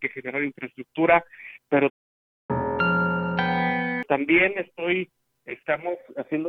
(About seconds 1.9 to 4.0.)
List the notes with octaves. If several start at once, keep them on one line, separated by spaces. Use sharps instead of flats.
E1
F3 F6
B3 G5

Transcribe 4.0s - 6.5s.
también estoy, estamos haciendo